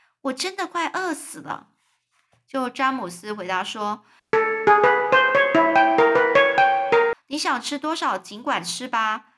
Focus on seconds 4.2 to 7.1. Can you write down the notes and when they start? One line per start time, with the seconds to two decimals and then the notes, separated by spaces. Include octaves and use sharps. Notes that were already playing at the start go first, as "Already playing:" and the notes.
4.33 A4
4.67 G#4
4.84 B4
5.12 C5
5.35 C#5
5.55 E4
5.76 G5
5.98 A#4
6.15 B4
6.35 C#5
6.58 G5
6.92 A#4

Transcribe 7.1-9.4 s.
：“你想吃多少，尽管吃吧。